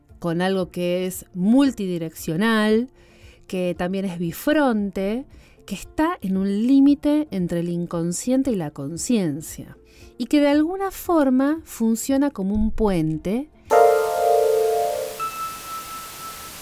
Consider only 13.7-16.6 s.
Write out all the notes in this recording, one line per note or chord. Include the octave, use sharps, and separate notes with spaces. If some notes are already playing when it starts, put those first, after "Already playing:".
A4 A#4 C5 D5 D#5 F5
E6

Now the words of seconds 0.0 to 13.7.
con algo que es multidireccional, que también es bifronte, que está en un límite entre el inconsciente y la conciencia, y que de alguna forma funciona como un puente